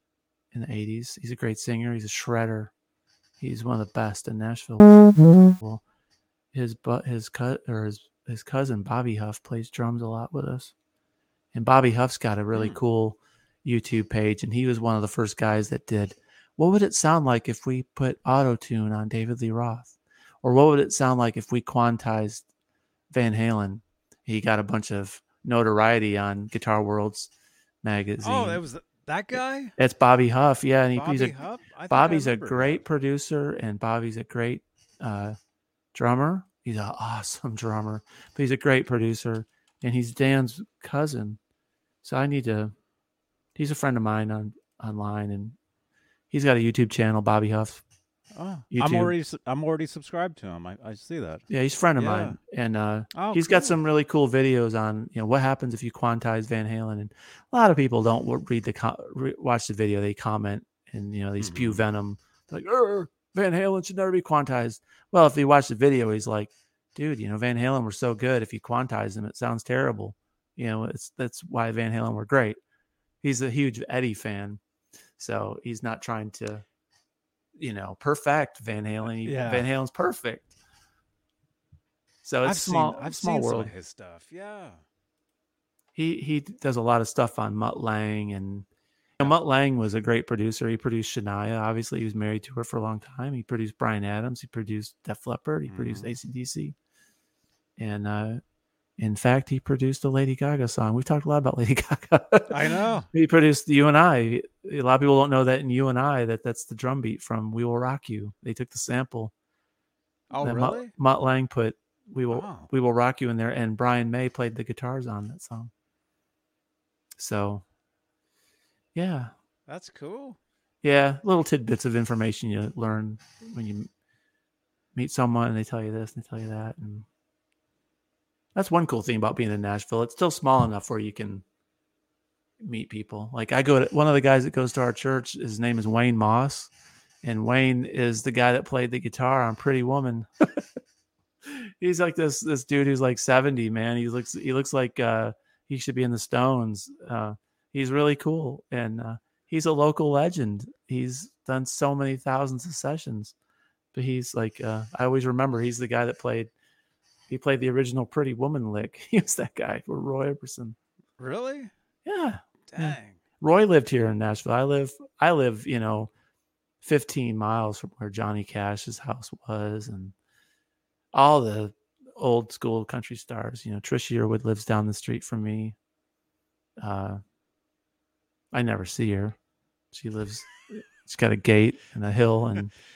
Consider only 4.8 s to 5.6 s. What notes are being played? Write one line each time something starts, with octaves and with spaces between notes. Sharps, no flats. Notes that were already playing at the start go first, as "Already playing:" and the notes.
Already playing: G#3
D#3
E3
F#3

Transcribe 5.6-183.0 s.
Well, his but his cut or his his cousin Bobby Huff plays drums a lot with us, and Bobby Huff's got a really Hmm. cool YouTube page, and he was one of the first guys that did. What would it sound like if we put auto tune on David Lee Roth, or what would it sound like if we quantized Van Halen? He got a bunch of notoriety on Guitar World's magazine. oh, that was that guy. That's Bobby Huff, yeah, and he, Bobby he's a Huff? I think I Bobby's a great producer and Bobby's a great uh, drummer. He's an awesome drummer, but he's a great producer and he's Dann's cousin. So I need to. He's a friend of mine on online and he's got a YouTube channel, Bobby Huff. Oh, YouTube. I'm already I'm already subscribed to him. I, I see that. Yeah, he's a friend of Yeah. mine, and uh, Oh, he's got some really cool videos on you know what happens if you quantize Van Halen, and a lot of people don't read the re- watch the video. They comment and you know they spew Mhm. venom like "Err, Van Halen should never be quantized. Well, if you watch the video, he's like, dude, you know Van Halen were so good. If you quantize them, it sounds terrible. You know, it's that's why Van Halen were great. He's a huge Eddie fan, so he's not trying to, you know, perfect Van Halen. Yeah. Van Halen's perfect. So it's I've small. seen I've small seen some world. of his stuff. Yeah. He he does a lot of stuff on Mutt Lange and. you know, Mutt Lange was a great producer. He produced Shania. Obviously, he was married to her for a long time. He produced Bryan Adams. He produced Def Leppard. He produced Mhm. ACDC. And uh, in fact, he produced a Lady Gaga song. We've talked a lot about Lady Gaga. I know. he produced You and I. A lot of people don't know that in You and I that that's the drum beat from We Will Rock You. They took the sample. Oh, that really? Mutt, Lange put We Will Wow. We Will Rock You in there, and Brian May played the guitars on that song. So, yeah, That's cool. yeah, little tidbits of information you learn when you meet someone and they tell you this and they tell you that, and that's one cool thing about being in Nashville. It's still small enough where you can meet people. Like I go to one of the guys that goes to our church. His name is Wayne Moss, and Wayne is the guy that played the guitar on Pretty Woman. He's like this this dude who's like seventy. Man, he looks he looks like uh, he should be in the Stones. Uh, he's really cool, and uh, he's a local legend. He's done so many thousands of sessions, but he's like uh, I always remember he's the guy that played. He played the original Pretty Woman lick. He was that guy for Roy Orbison. Really? Yeah, Dang. Roy lived here in Nashville. I live, I live, you know, 15 miles from where Johnny Cash's house was, and all the old school country stars. You know, Trish Yearwood lives down the street from me. Uh, I never see her. She lives. She's got a gate and a hill, and